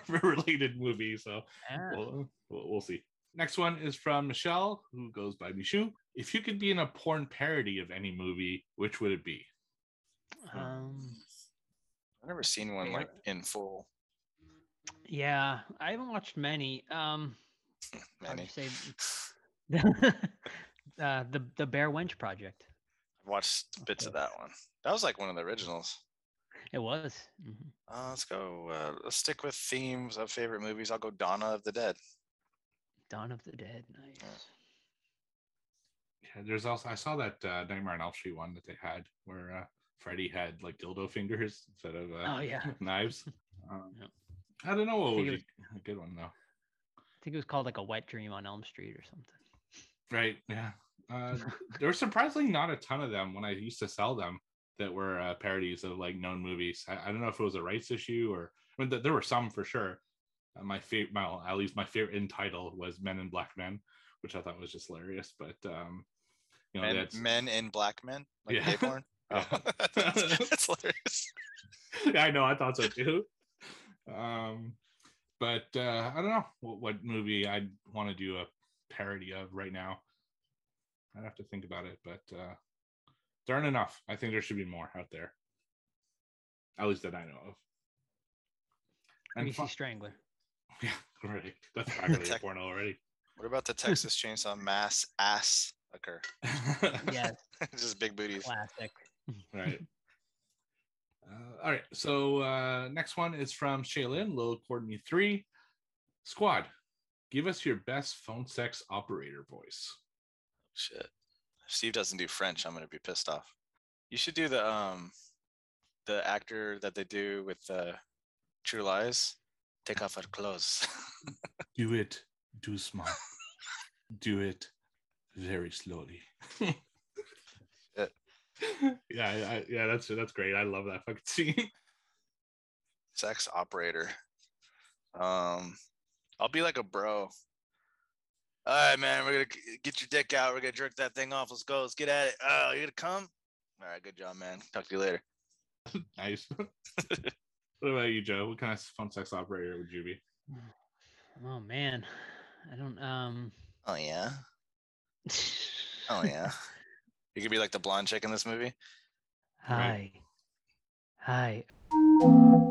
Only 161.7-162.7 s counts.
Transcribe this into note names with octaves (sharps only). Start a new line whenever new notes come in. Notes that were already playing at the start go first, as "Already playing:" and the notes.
D#4
E3 A#3 C4